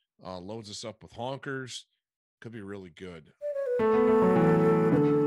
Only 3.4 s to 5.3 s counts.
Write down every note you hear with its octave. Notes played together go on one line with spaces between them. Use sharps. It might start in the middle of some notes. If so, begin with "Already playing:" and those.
D5
C#5
B4
A3 A4
B3
A3
F#3
E3
D3 B4
A4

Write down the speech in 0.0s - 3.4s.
uh, loads us up with honkers. Could be really good.